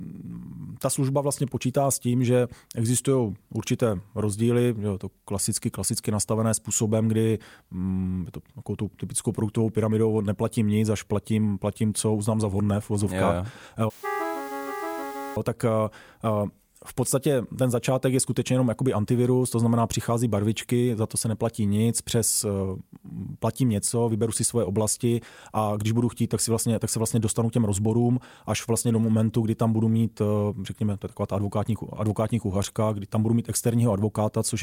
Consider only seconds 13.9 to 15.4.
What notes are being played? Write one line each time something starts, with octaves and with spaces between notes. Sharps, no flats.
G4 G#4
E4
C#4
C#4
G4
E4
C#4
C#4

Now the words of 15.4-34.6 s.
Jo, tak uh, v podstatě ten začátek je skutečně jenom jakoby antivirus, to znamená přichází barvičky, za to se neplatí nic, přes uh, platím něco, vyberu si svoje oblasti a když budu chtít, tak, si vlastně, tak se vlastně dostanu těm rozborům až vlastně do momentu, kdy tam budu mít, uh, řekněme, to je taková ta advokátní, advokátní kuchařka, kdy tam budu mít externího advokáta, což